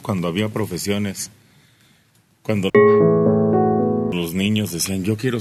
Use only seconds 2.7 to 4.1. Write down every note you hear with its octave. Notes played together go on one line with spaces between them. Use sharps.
A2 G#4
E3
A2
F#4
B3